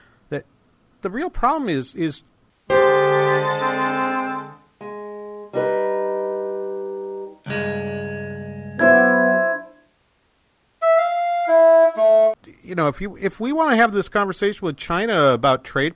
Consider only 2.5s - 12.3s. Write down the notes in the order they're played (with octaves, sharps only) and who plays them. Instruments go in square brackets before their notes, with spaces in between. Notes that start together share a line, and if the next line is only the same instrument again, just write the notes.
[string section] D3 A4 A6 [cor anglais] G#3 [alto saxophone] G4 [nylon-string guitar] C5
[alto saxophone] C4
[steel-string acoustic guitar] G#3
G3 D#4 B4
[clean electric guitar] C#2 G2 G#3
[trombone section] F#3 B3 [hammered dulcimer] D4 E4 C5 [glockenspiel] G#6
[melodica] E5
F5
E4
A3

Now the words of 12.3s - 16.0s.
you know if you if we want to have this conversation with China about trade